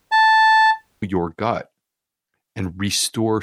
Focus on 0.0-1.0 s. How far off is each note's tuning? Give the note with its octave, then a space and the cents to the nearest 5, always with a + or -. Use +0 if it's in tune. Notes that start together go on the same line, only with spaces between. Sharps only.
A5 +0